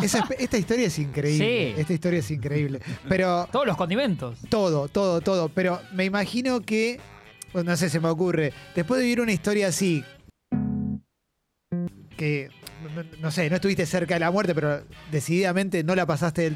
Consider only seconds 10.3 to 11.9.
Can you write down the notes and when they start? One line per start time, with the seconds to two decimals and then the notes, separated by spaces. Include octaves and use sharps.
10.52 F2 C#3 G#3 B3
11.72 F3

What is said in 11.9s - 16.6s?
que, no- no sé, no estuviste cerca de la muerte, pero decididamente no la pasaste del